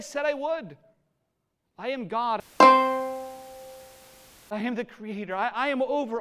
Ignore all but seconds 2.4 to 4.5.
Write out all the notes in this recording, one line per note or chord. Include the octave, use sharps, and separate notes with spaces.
C4 C5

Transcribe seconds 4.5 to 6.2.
I am the Creator. I, I am over